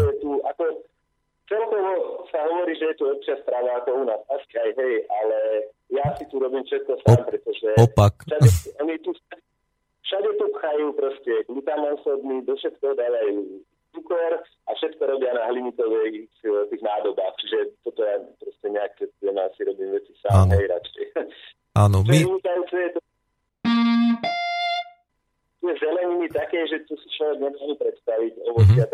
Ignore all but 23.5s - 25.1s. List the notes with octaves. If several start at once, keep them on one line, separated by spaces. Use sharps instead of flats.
A#3
F5